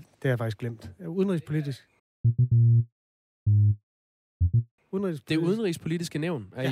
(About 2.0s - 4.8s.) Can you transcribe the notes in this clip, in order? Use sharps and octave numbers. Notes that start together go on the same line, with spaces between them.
A#2
B2
A#2
G#2
F2
A#2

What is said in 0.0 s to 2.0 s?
Det har jeg faktisk glemt. Udenrigspolitisk?